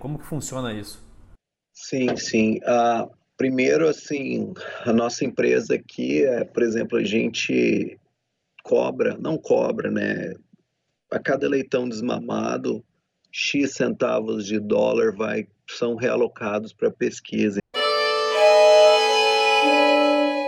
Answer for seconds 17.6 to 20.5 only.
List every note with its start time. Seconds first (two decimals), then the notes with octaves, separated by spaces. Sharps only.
17.75 B3 A4 D5
18.34 B4 D#5 G#5
19.08 C#5
19.64 D4